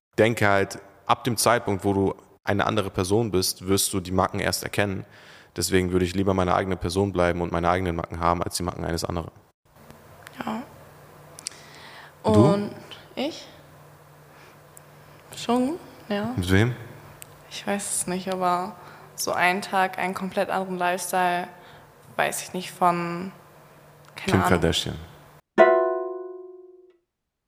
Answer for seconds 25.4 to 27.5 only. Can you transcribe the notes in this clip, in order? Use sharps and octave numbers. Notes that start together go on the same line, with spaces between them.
F4 F#4 B4 E5